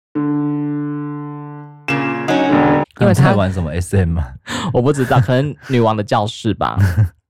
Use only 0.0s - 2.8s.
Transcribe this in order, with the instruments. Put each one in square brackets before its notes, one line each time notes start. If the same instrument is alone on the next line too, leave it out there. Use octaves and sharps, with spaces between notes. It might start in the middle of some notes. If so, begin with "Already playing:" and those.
[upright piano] D3
[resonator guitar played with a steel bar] A#2 C#3 [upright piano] E7
[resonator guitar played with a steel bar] F#3 C#4 [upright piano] D#4
[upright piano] E1 D3